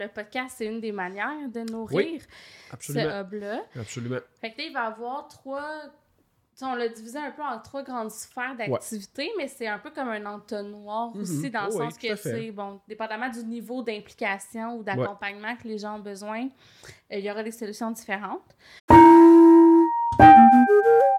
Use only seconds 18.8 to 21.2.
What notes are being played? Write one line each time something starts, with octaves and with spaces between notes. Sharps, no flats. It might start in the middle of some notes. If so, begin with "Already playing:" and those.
E4 A#5
D#4 G5
A#3
B3
G#4
A#4
C#5